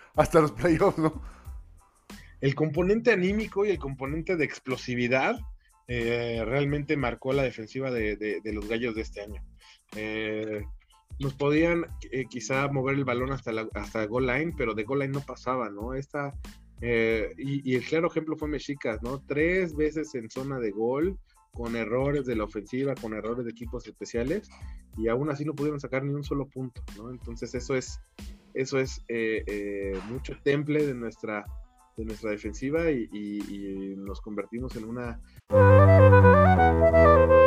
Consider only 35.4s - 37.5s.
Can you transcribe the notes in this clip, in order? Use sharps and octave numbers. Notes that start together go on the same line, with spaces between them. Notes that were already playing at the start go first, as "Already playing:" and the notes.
G2 C5
B4
C5
D5
E5
C5
B4
F#2 B4
D5
F#5
E2 F#5
E5
E2 E5
D5
C5
C5